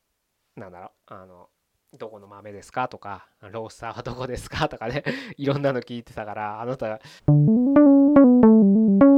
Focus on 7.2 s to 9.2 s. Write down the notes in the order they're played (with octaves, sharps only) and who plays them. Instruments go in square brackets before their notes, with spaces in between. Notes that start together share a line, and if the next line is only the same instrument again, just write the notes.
[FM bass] D3
A3
B3
C#4
D4
C#4
D4
C#4
B3
A3
G3
A3
G3
C#4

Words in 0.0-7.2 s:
なんだろう、あの、どこの豆ですか？とか、ロースターはどこですか？とかね、いろんなの聞いてたから、あなた、